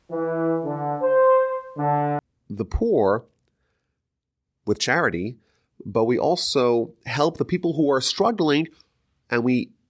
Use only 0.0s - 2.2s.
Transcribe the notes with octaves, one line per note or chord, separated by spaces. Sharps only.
E3
D3
C5
D3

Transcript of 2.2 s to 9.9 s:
the poor with charity, but we also help the people who are struggling and we